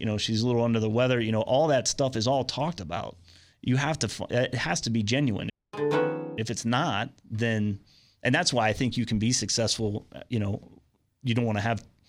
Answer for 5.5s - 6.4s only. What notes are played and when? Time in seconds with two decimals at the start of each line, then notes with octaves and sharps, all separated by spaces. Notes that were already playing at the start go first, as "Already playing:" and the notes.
5.73 D3 G#3
5.91 D#3 F3 B3 C#4 E5 F#5